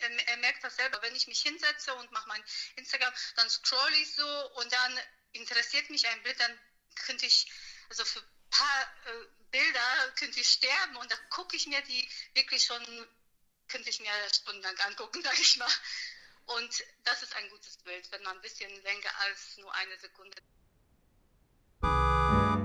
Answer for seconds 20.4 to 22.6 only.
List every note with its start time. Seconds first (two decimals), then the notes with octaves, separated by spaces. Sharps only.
21.83 C2 D#3 G#4 B4 D6
22.27 D2 G2